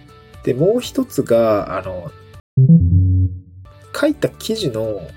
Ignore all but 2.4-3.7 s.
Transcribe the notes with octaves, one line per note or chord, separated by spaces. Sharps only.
C3
E3
F2
F#2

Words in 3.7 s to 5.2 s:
書いた記事の、